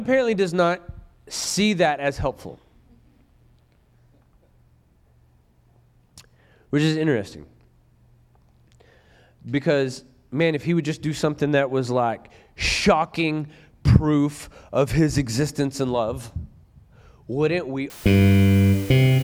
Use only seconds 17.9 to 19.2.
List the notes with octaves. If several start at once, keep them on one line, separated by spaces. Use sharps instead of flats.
G2
C3